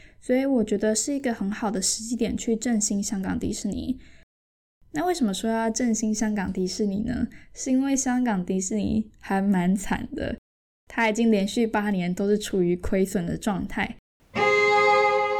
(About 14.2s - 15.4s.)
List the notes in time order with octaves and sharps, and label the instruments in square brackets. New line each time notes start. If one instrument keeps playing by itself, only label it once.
[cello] G#4 C5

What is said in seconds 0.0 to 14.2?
所以我觉得是一个很好的时机点去振兴香港迪士尼。那为什么说要振兴香港迪士尼呢？是因为香港迪士尼还蛮惨的，它已经连续八年都是处于亏损的状态。